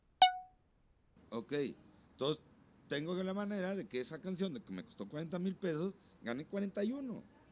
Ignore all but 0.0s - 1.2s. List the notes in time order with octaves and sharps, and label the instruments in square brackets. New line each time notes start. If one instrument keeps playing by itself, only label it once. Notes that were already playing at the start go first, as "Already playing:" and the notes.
[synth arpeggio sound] F#5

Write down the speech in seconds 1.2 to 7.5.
Ok. Entonces, tengo la manera de que esa canción de que me costó 40 mil pesos, gane 41.